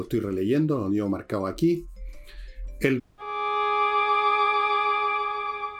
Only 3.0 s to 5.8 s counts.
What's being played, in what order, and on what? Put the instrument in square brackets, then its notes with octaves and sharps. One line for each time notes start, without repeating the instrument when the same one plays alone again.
[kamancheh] G#4 D6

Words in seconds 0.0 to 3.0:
lo estoy releyendo, lo llevo marcado aquí. El